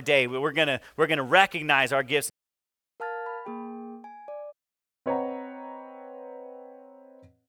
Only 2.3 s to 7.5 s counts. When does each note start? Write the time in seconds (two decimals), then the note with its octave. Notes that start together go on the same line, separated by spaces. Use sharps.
3.00 A#4 F5 A5 F6 G#6 A6
3.26 B5
3.45 A#3 G#4 G5
4.04 G#5
4.28 D5
5.06 C4 B4 C#5 D#5 F#5 A#5